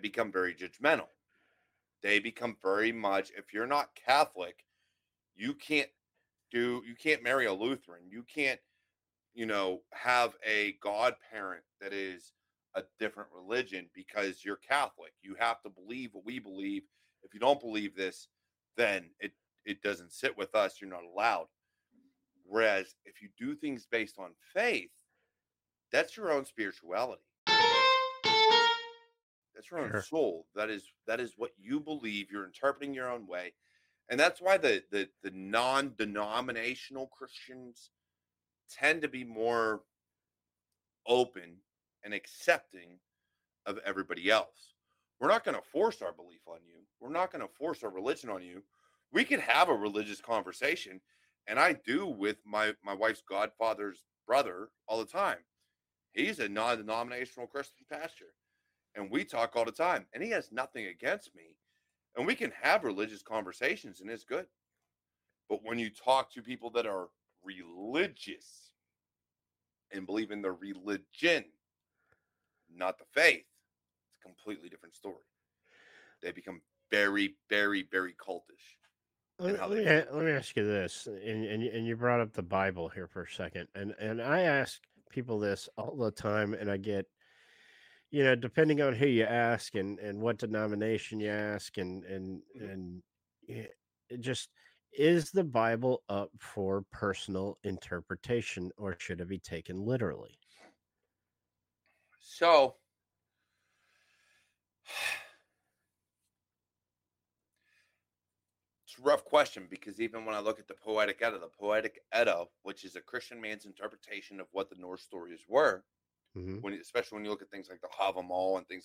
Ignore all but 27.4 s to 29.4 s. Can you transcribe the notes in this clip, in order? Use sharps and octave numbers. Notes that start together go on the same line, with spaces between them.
A4
A#4
C5
A4
A#4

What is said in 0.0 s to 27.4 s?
become very judgmental. They become very much if you're not Catholic, you can't do you can't marry a Lutheran. You can't, you know, have a godparent that is a different religion because you're Catholic. You have to believe what we believe. If you don't believe this, then it it doesn't sit with us. You're not allowed. Whereas if you do things based on faith, that's your own spirituality.